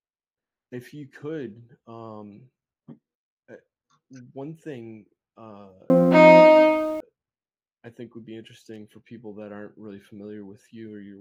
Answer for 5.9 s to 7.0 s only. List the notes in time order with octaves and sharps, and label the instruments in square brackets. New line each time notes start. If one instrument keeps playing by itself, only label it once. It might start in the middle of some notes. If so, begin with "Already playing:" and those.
Already playing: [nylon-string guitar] F3 C4
[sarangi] D#4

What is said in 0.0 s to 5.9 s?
if you could, um, uh, one thing